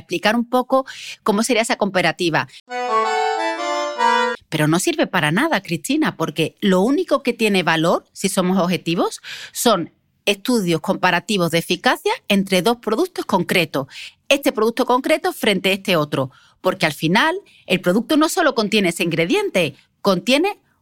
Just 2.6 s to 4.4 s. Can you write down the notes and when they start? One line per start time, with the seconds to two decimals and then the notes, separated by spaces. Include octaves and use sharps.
2.70 B3 F#5
2.88 A3 C#6
3.05 A4 F#5 G5
3.37 E4 A5
3.57 D4 F4 D5
3.99 A#3 A#4 B4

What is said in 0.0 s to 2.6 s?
explicar un poco cómo sería esa comparativa.